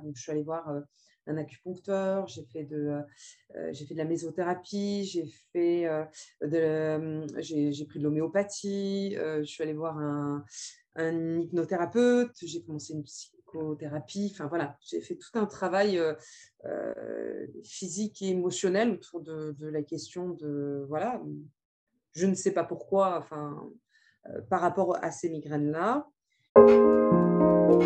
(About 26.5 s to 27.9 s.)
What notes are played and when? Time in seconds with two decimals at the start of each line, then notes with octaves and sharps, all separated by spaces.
26.56 A#3 G#4 C5
26.84 D#4
27.11 F3
27.40 D#4
27.68 D#4 F4 A#4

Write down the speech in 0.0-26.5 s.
Donc, je suis allée voir un acupuncteur, j'ai fait de, j'ai fait de la mésothérapie, j'ai fait de, j'ai pris de l'homéopathie, je suis allée voir un, hypnothérapeute, j'ai commencé une psychothérapie, enfin voilà, j'ai fait tout un travail euh, euh, physique et émotionnel autour de, la question de, voilà, je ne sais pas pourquoi, enfin, euh, par rapport à ces migraines-là.